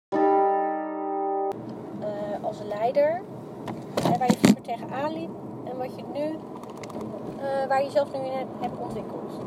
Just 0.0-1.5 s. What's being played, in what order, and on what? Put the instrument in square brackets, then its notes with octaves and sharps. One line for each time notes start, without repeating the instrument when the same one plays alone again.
[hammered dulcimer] G3 D#4 A4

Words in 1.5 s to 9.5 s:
eh, als leider? Hè, waar je vroeger tegenaan liep en wat je nu, eh, waar je jezelf nu in hebt, ontwikkeld.